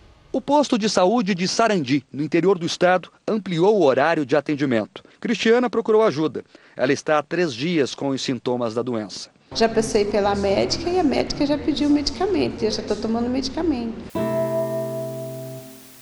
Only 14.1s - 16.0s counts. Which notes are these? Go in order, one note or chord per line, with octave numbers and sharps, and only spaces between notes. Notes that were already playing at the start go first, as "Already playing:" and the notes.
C3 A3 E4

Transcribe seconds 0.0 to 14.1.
O posto de saúde de Sarandi, no interior do estado, ampliou o horário de atendimento. Cristiana procurou ajuda. Ela está há três dias com os sintomas da doença. Já passei pela médica e a médica já pediu medicamento. Eu já estou tomando medicamento.